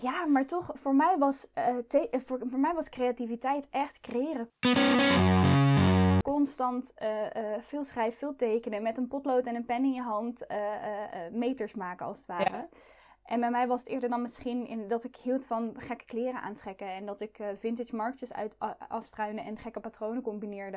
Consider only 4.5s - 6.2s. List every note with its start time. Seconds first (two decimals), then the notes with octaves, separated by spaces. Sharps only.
4.65 B3
4.76 B3 C#4
4.99 C#4
5.10 F#2
5.43 C#3
5.77 F#2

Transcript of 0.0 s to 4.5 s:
Ja, maar toch, voor mij was, eh, eh, voor, voor mij was creativiteit echt creëren.